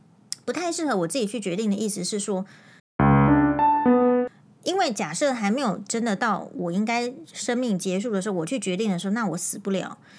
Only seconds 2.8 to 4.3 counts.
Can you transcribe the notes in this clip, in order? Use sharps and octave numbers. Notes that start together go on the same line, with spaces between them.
C#2
D4
A5
B3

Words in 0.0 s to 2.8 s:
不太适合我自己去决定的意思是说，